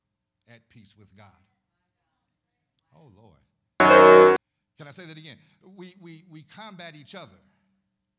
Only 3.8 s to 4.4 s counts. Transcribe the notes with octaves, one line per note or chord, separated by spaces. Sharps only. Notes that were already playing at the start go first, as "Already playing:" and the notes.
Already playing: F#2 D#3 F#3
C5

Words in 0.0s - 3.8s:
at peace with God. Oh Lord.